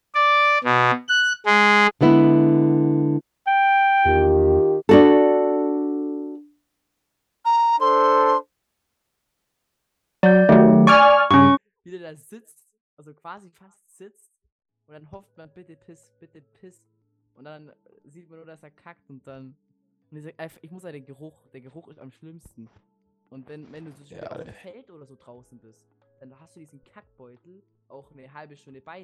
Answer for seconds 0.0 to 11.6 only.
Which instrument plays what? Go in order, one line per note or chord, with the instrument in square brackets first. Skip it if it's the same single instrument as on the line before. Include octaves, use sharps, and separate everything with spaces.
[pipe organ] D5
B2
F#6
G#3
[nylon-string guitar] D3 G#3 B3 E4
[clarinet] G5
[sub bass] E2 [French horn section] D#3 F4 G4
[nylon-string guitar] D4 F#4 A4
[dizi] A#5
[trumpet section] D4 A4 C5 [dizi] C6
[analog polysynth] F#3 [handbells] D5 G6
[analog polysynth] D#3 F#3 [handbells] A3 G4
[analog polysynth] D5 G#5 F6 [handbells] C#6
[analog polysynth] G2 C#3 [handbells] C#4 C#6